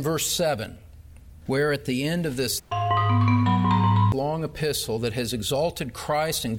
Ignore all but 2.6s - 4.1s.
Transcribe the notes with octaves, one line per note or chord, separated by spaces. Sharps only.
G#2 F5
G#2
D#6
B3
C#6
B3
F#3 B5
G#2
A#5
G#2
B5